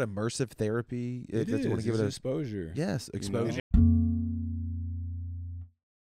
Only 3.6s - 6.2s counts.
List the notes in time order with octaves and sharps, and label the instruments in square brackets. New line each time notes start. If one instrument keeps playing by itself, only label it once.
[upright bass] F2 A#3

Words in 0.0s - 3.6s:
Immersive therapy. It If you want to give It's it a exposure. yes You know, exposure.